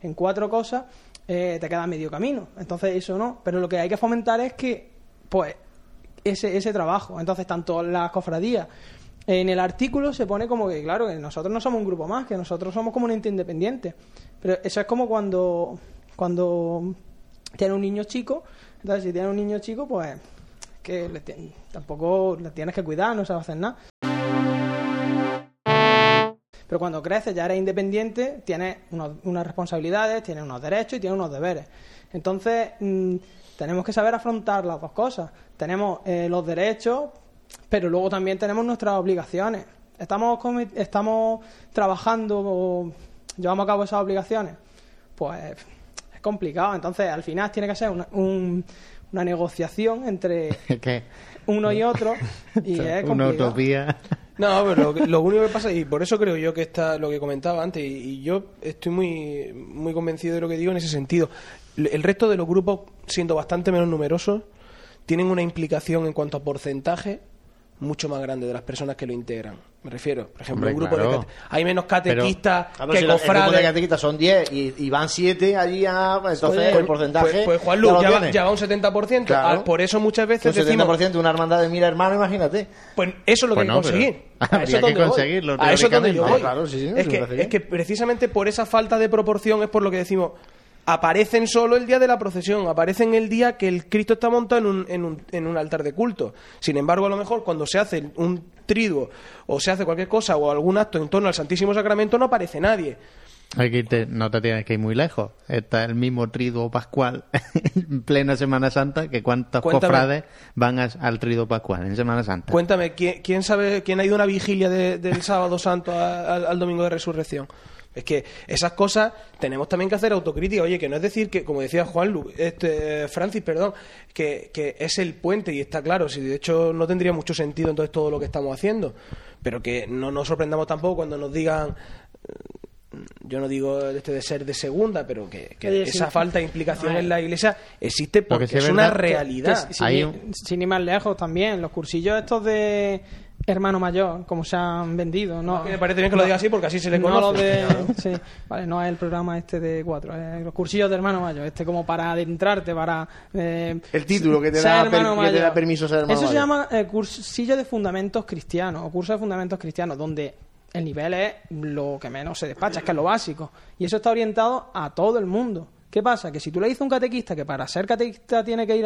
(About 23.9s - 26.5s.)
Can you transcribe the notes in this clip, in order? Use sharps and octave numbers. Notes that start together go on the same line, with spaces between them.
C3 C4 D4
B2 D3 A3